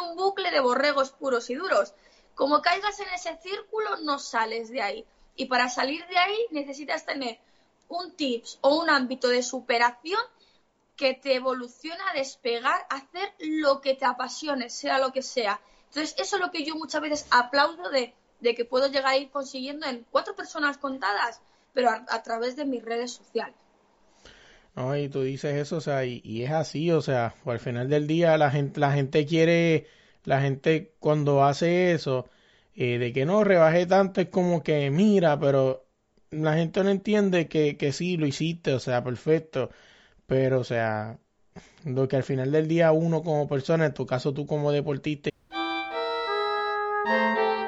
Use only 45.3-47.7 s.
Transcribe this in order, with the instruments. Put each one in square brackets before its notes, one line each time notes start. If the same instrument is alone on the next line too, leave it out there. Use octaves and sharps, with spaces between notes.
[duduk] E4 [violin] G5 D6
[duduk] A#4 [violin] E5
[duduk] G#4
[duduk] A3 [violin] C5 A#5
[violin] G4 [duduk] A4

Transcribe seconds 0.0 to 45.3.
un bucle de borregos puros y duros. Como caigas en ese círculo, no sales de ahí. Y para salir de ahí necesitas tener un tips o un ámbito de superación que te evolucione a despegar, a hacer lo que te apasione, sea lo que sea. Entonces, eso es lo que yo muchas veces aplaudo de, que puedo llegar a ir consiguiendo en cuatro personas contadas, pero a, través de mis redes sociales. No, y tú dices eso, o sea, y, y es así, o sea, al final del día la gente, la gente quiere, la gente cuando hace eso, eh, de que no rebajé tanto, es como que mira, pero la gente no entiende que, que sí, lo hiciste, o sea, perfecto, pero, o sea, lo que al final del día uno como persona, en tu caso tú como deportista